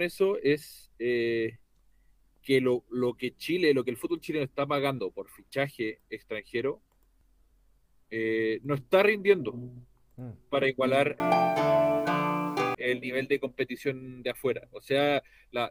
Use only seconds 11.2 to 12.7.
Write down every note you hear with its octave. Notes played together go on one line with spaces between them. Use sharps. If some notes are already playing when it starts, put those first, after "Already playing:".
Already playing: C3 F3 A3 D4
G5
E2 D3 A3 D4 A4
D3 F3 B3 D4
B2 B3 G4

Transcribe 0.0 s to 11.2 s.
eso es eh, que lo, lo que Chile, lo que el fútbol chileno está pagando por fichaje extranjero, eh, no está rindiendo Mm. para igualar